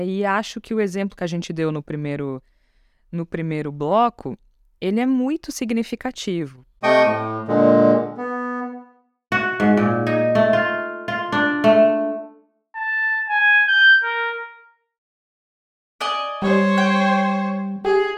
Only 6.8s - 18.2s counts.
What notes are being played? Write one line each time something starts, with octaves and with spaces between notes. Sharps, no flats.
C3 A3 D#5 G5 C#6 D#6
A2
A#2 D3 G#3
B3
F#4
G#2
A#2
D#4
A3
F4
F4
D4
A3
A5
G#5
G6
A#4
D5 D#5 G#5
G3 C5 C#5
G5
G4 G#4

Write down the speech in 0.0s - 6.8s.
E acho que o exemplo que a gente deu no primeiro, no primeiro bloco, ele é muito significativo,